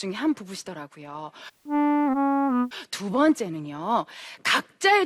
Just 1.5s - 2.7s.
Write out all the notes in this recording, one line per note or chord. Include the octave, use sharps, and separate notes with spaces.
D4
C4
C#4
B3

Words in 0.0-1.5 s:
중에 한 부부시더라고요.